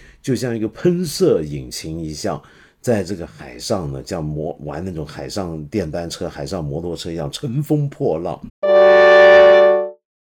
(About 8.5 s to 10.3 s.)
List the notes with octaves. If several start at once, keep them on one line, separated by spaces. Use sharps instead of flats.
G3 F#4 A4 D5